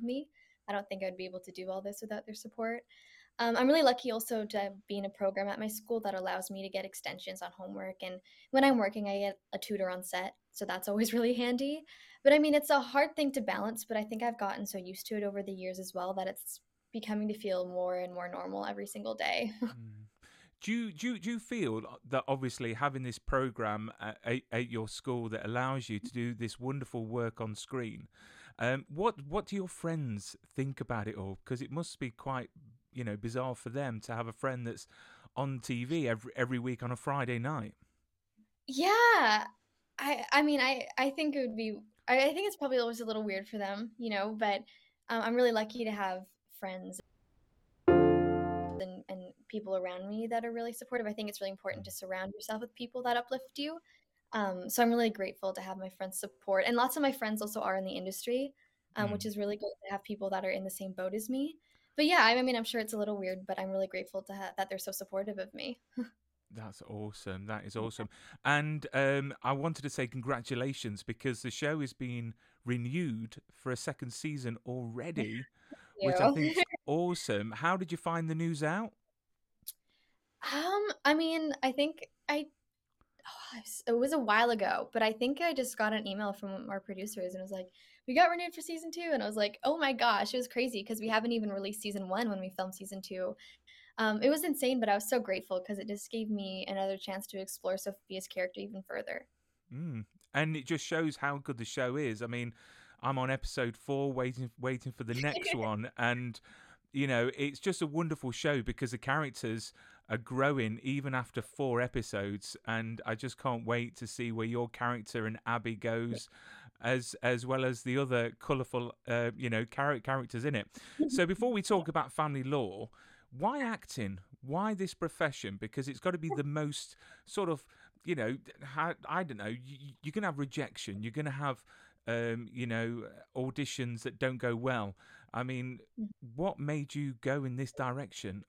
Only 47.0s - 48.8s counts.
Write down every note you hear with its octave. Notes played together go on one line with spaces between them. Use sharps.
F2 D3 F3 F4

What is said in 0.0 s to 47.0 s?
me. I don't think I'd be able to do all this without their support. Um, I'm really lucky also to be in a program at my school that allows me to get extensions on homework. And when I'm working, I get a tutor on set. So that's always really handy. But I mean, it's a hard thing to balance, but I think I've gotten so used to it over the years as well that it's becoming to feel more and more normal every single day. Do you, do you, do you feel that obviously having this program at, at, your school that allows you to do this wonderful work on screen, um, what what do your friends think about it all? Because it must be quite you know bizarre for them to have a friend that's on TV every every week on a Friday night. Yeah, I I mean I I think it would be I, I think it's probably always a little weird for them, you know, but um, I'm really lucky to have friends